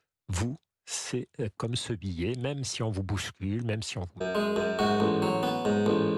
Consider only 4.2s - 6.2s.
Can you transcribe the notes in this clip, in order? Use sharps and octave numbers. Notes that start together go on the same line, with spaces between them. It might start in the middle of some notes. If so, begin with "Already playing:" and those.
Already playing: F#2
G#3
F#2
G#2 F#4
A1
F#3
B3
G#2
A1